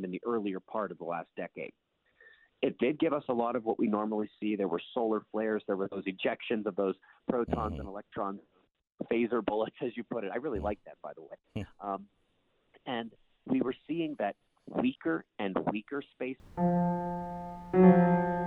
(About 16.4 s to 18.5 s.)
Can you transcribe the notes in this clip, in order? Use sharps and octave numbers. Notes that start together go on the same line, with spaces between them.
F3
F#3
F3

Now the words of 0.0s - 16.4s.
in the earlier part of the last decade. It did give us a lot of what we normally see. There were solar flares, there were those ejections of those protons and electrons, phaser bullets, as you put it. I really like that, by the way. Um, and we were seeing that weaker and weaker space